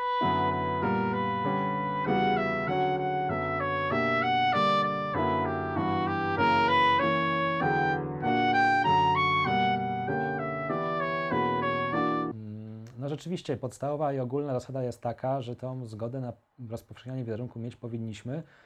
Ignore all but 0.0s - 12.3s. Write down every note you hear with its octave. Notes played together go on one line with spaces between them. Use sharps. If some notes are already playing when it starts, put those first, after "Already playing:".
Already playing: B4
F#2 D3 F#3 B3 E4
B4
A#2 G3 B3 A#4
B4
D3 G3 C#4 G4
E2 C#3 G3 B3 F#4 F#5
E5
D3 F#3 C#4 F#4 F#5
F#5
F#2 D3 F#3 B3 E5
C#5
B2 A#3 D4 G4 E5
F#5
D3 G3 A#3 D5
D5
F#2 D3 F#3 A#3 E4 B4
G4
G2 E3 G3 B3 F#4
G4
F#2 C#3 E3 A#3 C#4 A#4
B4
E3 A#3 C#4 C#5
E2 D3 F#3 B3 G5
A#2 A#3 D4 F#4 F#5
G5
F#2 D3 F#3 A#5
C#6
B2 G3 A#3 F#5
F#5
D3 A#3 C#4 G4 G5
E5
E3 B3 E4 G4 D5
C#5
E2 B2 A#3 C#4 F#4 B4
C#5
E3 A#3 D4 F#4 D5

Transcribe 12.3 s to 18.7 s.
Mm, no rzeczywiście podstawowa i ogólna zasada jest taka, że tą zgodę na rozpowszechnianie wizerunku mieć powinniśmy